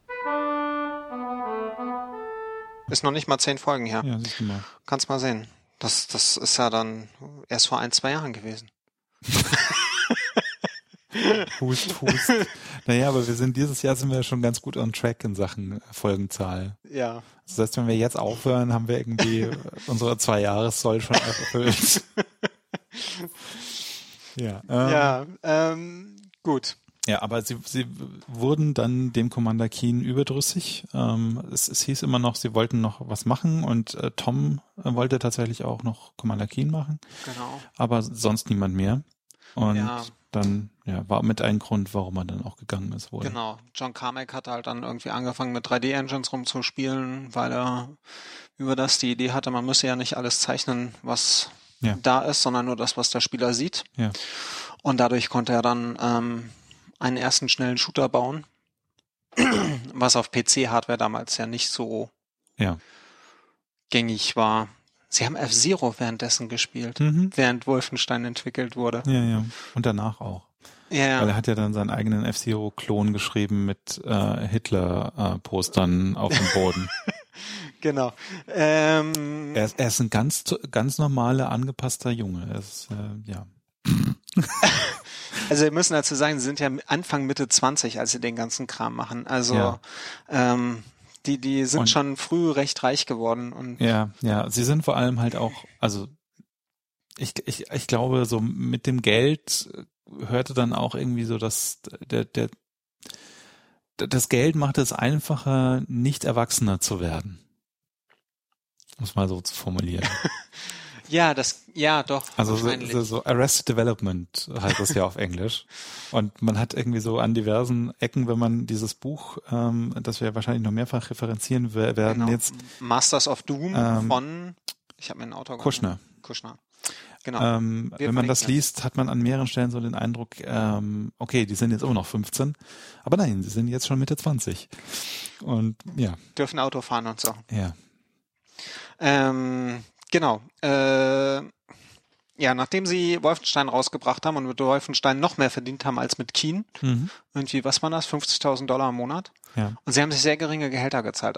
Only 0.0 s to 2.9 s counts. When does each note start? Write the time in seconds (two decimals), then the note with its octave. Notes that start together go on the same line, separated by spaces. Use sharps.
0.09 B4
0.26 D4
1.11 B3
1.27 B3
1.44 A3
1.78 B3
2.12 A4